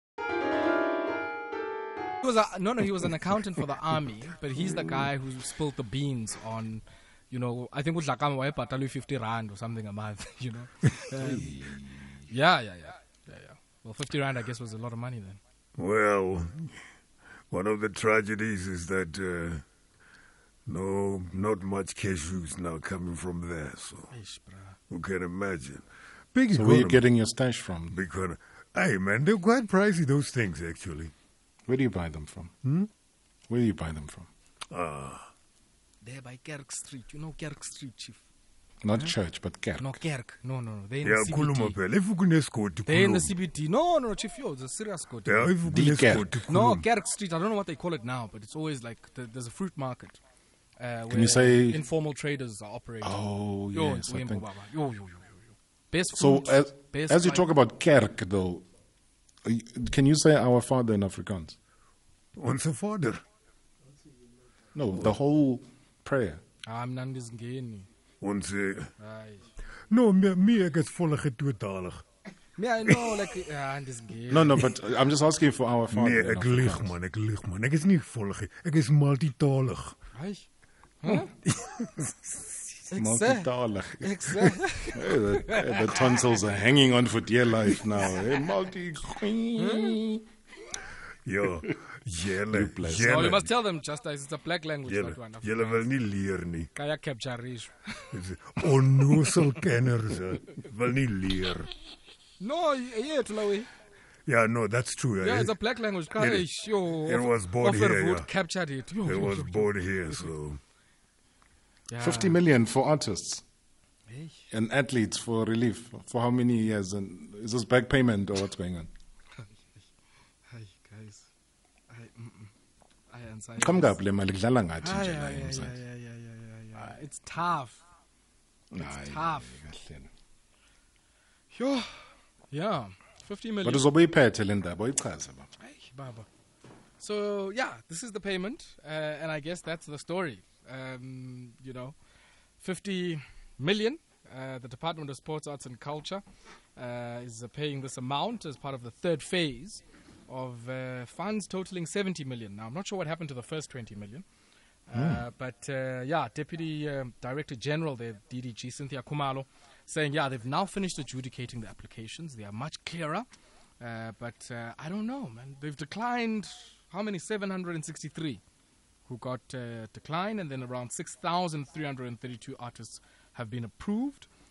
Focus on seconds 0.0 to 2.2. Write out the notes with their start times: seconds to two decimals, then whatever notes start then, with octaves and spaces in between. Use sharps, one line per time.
0.18 G#4 A#4
0.29 F4 G4
0.41 C#4 D#4
0.51 D4 E4
0.62 F4 G4
1.07 G#4 A#4
1.52 G4 A4
1.97 F#4 G#4